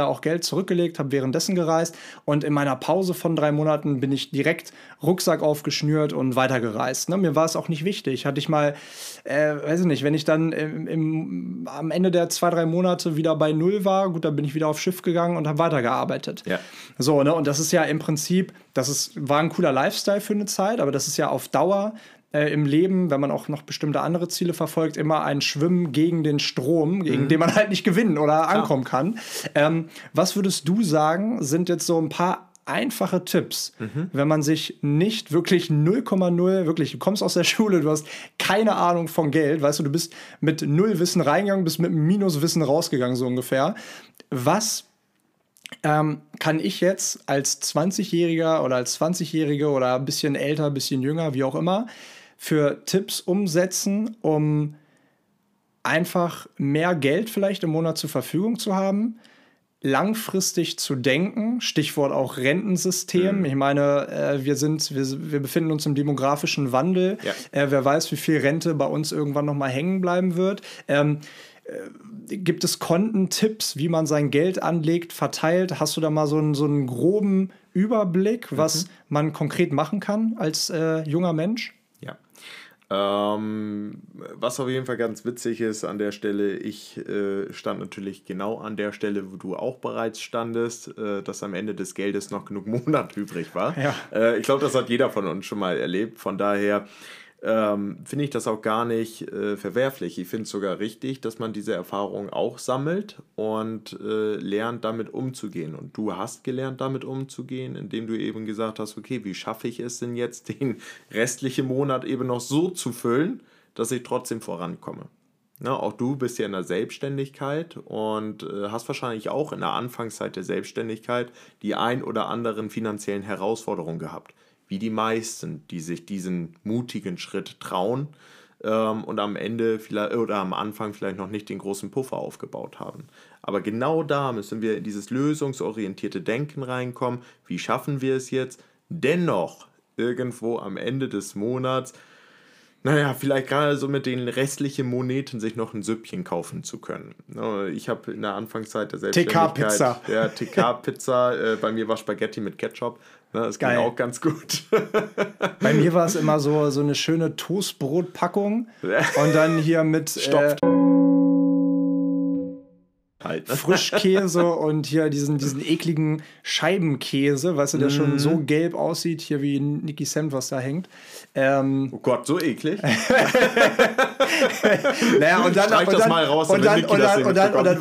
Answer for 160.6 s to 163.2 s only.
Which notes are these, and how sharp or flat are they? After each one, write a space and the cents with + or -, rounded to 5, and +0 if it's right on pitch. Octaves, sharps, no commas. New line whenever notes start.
F3 +25 C#4 +0 B4 +30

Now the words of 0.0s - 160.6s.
auch Geld zurückgelegt, habe währenddessen gereist. Und in meiner Pause von drei Monaten bin ich direkt Rucksack aufgeschnürt und weitergereist. Ne? Mir war es auch nicht wichtig. Hatte ich mal, äh, weiß ich nicht, wenn ich dann im, im, am Ende der zwei, drei Monate wieder bei Null war, gut, dann bin ich wieder aufs Schiff gegangen und habe weitergearbeitet. Ja. So, ne? Und das ist ja im Prinzip, das ist, war ein cooler Lifestyle für eine Zeit, aber das ist ja auf Dauer Dauer äh, im Leben, wenn man auch noch bestimmte andere Ziele verfolgt, immer ein Schwimmen gegen den Strom, gegen mhm. den man halt nicht gewinnen oder ankommen ja. kann. Ähm, was würdest du sagen, sind jetzt so ein paar einfache Tipps, mhm. wenn man sich nicht wirklich 0,0, wirklich, du kommst aus der Schule, du hast keine Ahnung von Geld, weißt du, du bist mit null Wissen reingegangen, bist mit Minuswissen rausgegangen, so ungefähr. Was ähm, kann ich jetzt als 20-Jähriger oder als 20-Jährige oder ein bisschen älter, ein bisschen jünger, wie auch immer, für Tipps umsetzen, um einfach mehr Geld vielleicht im Monat zur Verfügung zu haben, langfristig zu denken, Stichwort auch Rentensystem. Mhm. Ich meine, äh, wir sind, wir, wir befinden uns im demografischen Wandel. Ja. Äh, wer weiß, wie viel Rente bei uns irgendwann noch mal hängen bleiben wird. Äh, gibt es Kontentipps, wie man sein Geld anlegt, verteilt? Hast du da mal so einen, so einen groben Überblick, was mhm. man konkret machen kann als äh, junger Mensch? Ja. Ähm, was auf jeden Fall ganz witzig ist an der Stelle, ich äh, stand natürlich genau an der Stelle, wo du auch bereits standest, äh, dass am Ende des Geldes noch genug Monat übrig war. Ja. Äh, ich glaube, das hat jeder von uns schon mal erlebt. Von daher ähm, finde ich das auch gar nicht äh, verwerflich. Ich finde es sogar richtig, dass man diese Erfahrung auch sammelt und äh, lernt, damit umzugehen. Und du hast gelernt, damit umzugehen, indem du eben gesagt hast, okay, wie schaffe ich es denn jetzt, den restlichen Monat eben noch so zu füllen, dass ich trotzdem vorankomme. Ja, auch du bist ja in der Selbstständigkeit und äh, hast wahrscheinlich auch in der Anfangszeit der Selbstständigkeit die ein oder anderen finanziellen Herausforderungen gehabt wie die meisten, die sich diesen mutigen Schritt trauen ähm, und am Ende vielleicht oder am Anfang vielleicht noch nicht den großen Puffer aufgebaut haben. Aber genau da müssen wir in dieses lösungsorientierte Denken reinkommen. Wie schaffen wir es jetzt, dennoch irgendwo am Ende des Monats naja, vielleicht gerade so mit den restlichen Moneten sich noch ein Süppchen kaufen zu können. Ne, ich habe in der Anfangszeit der Selbstständigkeit... TK-Pizza. Ja, TK-Pizza. äh, bei mir war Spaghetti mit Ketchup. Ne, das ging auch ganz gut. Bei mir war es immer so, so eine schöne Toastbrotpackung und dann hier mit äh,